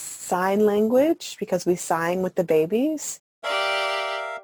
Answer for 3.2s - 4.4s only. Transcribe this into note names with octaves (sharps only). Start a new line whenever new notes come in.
G4 A#4 D5 E5 F5